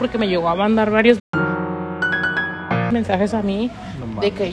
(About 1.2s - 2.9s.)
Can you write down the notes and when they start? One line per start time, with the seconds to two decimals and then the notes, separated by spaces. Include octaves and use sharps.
1.33 F2 D#3 F#3 F6
2.02 F#6
2.12 G#6
2.23 F#6
2.37 G#6
2.71 A#2 F3